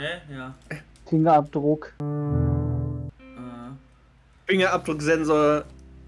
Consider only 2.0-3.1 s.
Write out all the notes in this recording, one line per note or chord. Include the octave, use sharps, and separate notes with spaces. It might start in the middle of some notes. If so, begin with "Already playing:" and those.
Already playing: D3
E2 B2